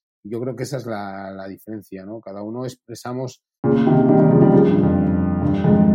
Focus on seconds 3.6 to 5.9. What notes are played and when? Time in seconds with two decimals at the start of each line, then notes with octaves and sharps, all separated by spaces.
3.64 A#2 C#3
3.86 C3 D#3
4.08 D#3 G3
4.20 D#3 G3
4.31 C#3 F3
4.42 D#3 G3
4.53 C#3 F3
4.68 G2
4.83 F2
5.42 G2
5.64 F2 G#2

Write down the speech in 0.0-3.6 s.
Yo creo que esa es la, la diferencia, ¿no? Cada uno expresamos,